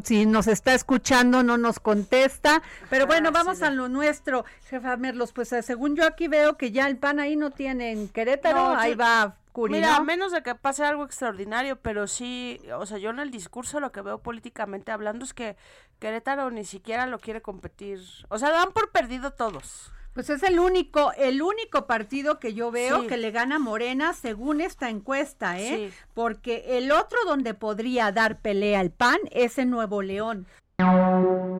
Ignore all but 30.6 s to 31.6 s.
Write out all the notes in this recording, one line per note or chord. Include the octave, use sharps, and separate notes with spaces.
F#3